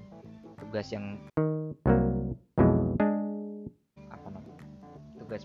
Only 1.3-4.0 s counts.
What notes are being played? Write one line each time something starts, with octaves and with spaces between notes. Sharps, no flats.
D#3
C2 F#3 A#3
B1 F2 B2 E3 G#3
G#3 D4 G#4